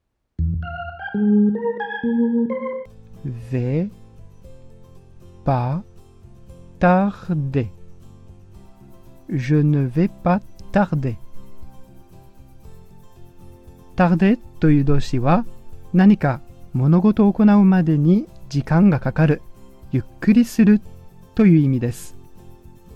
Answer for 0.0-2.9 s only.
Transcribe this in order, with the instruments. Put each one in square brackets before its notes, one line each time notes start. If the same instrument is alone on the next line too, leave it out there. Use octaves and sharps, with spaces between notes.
[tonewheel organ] E2
F5
G5
G#3
A#4
G#5
A#3
C5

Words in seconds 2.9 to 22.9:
vais pas tarder. Je ne vais pas tarder. tarder という動詞は 何か物事を行うまでに時間がかかる、ゆっくりするという意味です。